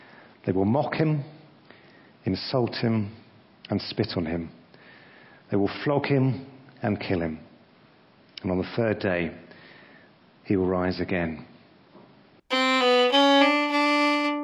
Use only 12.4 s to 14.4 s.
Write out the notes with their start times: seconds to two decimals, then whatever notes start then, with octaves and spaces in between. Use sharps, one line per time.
12.51 C4
12.81 B3
13.11 C#4
13.41 D4
13.71 D4